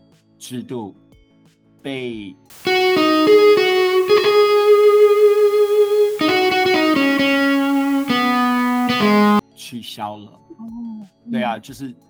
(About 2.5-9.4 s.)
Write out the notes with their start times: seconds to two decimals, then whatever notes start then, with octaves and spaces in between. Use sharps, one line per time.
2.67 F#4
2.97 D#4
3.27 G#4
3.57 F#4
4.10 G#4
4.17 F#4
4.24 G#4
6.21 D#4
6.28 F#4
6.51 F#4
6.66 F#4
6.74 D#4
6.96 C#4
7.19 C#4
8.10 B3
8.90 B3
9.00 G#3